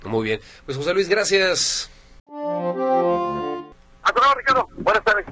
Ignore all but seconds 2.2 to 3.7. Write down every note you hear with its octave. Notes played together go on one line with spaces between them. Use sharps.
D4
F3
C4
C4 G4
F3
D2 F4
D2
D3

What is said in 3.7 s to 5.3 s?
Hasta luego, Ricardo. Buenas tardes.